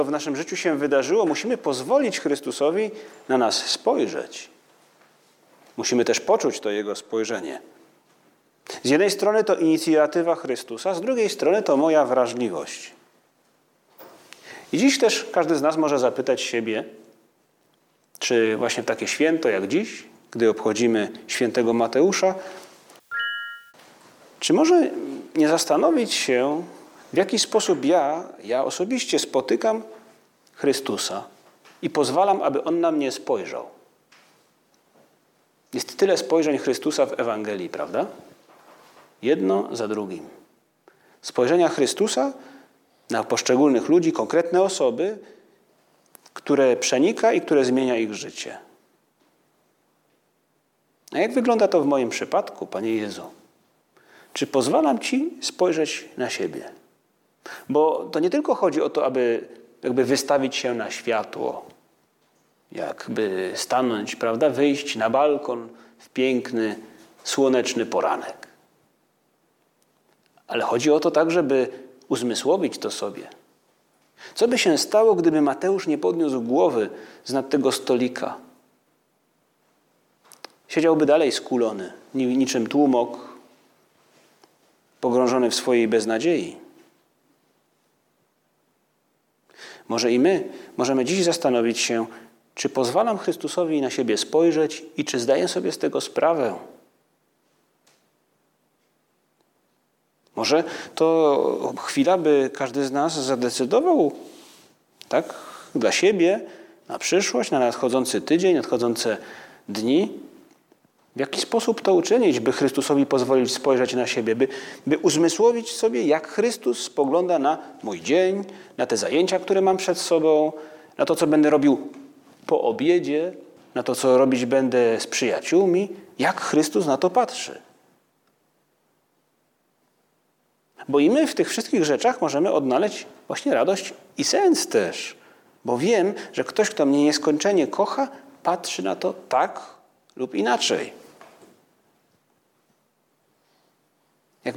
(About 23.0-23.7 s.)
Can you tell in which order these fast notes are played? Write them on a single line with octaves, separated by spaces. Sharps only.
F6 G#6 A#6 F#7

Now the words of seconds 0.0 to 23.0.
w naszym życiu się wydarzyło, musimy pozwolić Chrystusowi na nas spojrzeć. Musimy też poczuć to Jego spojrzenie. Z jednej strony to inicjatywa Chrystusa, z drugiej strony to moja wrażliwość. I dziś też każdy z nas może zapytać siebie, czy właśnie takie święto jak dziś, gdy obchodzimy świętego Mateusza,